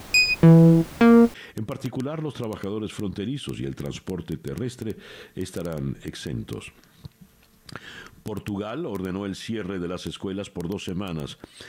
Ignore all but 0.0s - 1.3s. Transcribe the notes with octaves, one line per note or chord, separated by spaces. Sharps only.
D#7
E3
A#3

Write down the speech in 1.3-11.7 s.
En particular, los trabajadores fronterizos y el transporte terrestre estarán exentos. Portugal ordenó el cierre de las escuelas por dos semanas